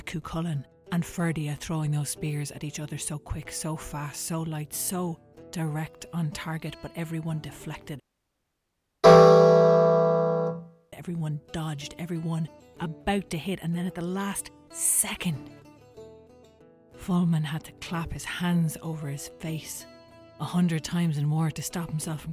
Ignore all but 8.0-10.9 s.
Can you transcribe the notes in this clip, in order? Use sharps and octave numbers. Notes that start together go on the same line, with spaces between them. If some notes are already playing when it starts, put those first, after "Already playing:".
E3 G3 A3 E4 G4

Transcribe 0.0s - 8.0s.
Cuchulainn and Ferdia throwing those spears at each other so quick, so fast, so light, so direct on target, but everyone deflected,